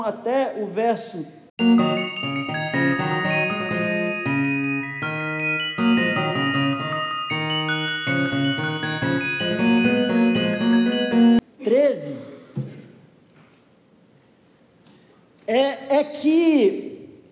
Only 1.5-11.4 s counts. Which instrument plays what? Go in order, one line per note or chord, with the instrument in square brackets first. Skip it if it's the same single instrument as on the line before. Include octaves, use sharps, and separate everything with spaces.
[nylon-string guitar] F#3 A#3 [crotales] F7
[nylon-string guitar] D#3 F#3 [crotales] D#6
[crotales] C#7
F7
[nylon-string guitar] C#3
[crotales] C#7
[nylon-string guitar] D#3
[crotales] G#6
[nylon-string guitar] C#3 F3 [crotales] A#6
[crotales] D#6
[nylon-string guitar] D#3 F#3
[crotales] D#6
[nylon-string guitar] D#3 F#3
[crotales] D#7
[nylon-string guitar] G#3 [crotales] D#6
[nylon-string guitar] F#3
[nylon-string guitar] F3 G#3 [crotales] D#6
[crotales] A#6
D#7
[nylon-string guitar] C#3 [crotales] D#7
[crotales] D#7
D#7
B6
[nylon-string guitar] D#3 [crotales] F6
[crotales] B6
D#7
F#7
[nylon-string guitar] F#3 A#3 [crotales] D#6
[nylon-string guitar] F3 G#3 [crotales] A#6
[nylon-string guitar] D#3 F#3 [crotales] D#6
[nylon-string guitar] C#3 [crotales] D#6
[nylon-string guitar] C#3 [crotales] D#6
[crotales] D#6
[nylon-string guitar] D#3
[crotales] D#6
D#6
[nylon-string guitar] D#3 [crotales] C#7
[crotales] F#7
F#6
F#6
[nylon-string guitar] C#3 F3 [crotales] C#7
[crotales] F#6
[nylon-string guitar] C#3
[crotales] F#7
[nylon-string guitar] D#3
[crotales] F#6
[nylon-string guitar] D#3 [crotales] G#6
[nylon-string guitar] C#3 F3 [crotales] G#6
[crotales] D#7
[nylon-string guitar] F3 G#3 [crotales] F#7
[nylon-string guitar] G#3
[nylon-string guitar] F#3 A#3 [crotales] D#7
[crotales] D#7
[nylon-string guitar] G#3 B3
[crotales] F#7
[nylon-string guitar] F#3 A#3
[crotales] G#6
[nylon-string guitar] F3 G#3 [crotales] F#7
[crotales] G#6
[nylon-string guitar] F#3 A#3
[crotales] G#6
[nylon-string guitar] G#3 B3
[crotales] F#7
[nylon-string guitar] F#3 A#3 [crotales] G#6